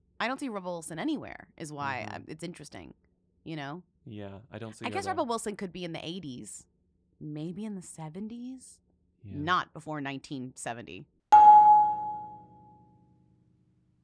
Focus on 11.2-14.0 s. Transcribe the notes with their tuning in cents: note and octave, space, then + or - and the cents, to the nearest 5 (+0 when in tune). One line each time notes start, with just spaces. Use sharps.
G#5 +25